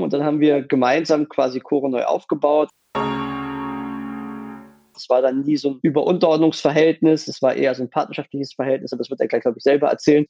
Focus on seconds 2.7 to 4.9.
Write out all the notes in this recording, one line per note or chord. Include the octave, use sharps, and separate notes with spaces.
D2 C#3 C#5 A5 A#5 F6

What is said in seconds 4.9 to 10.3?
Es war dann nie so ein Überunterordnungsverhältnis. Es war eher so ein partnerschaftliches Verhältnis. Aber das wird er gleich, glaube ich, selber erzählen.